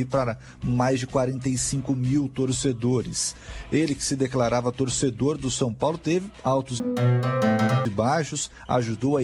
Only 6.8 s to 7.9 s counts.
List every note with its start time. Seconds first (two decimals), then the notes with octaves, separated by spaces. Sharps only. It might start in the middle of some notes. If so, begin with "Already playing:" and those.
Already playing: B3
6.97 B2
7.23 C3
7.42 A2
7.59 A2
7.69 C3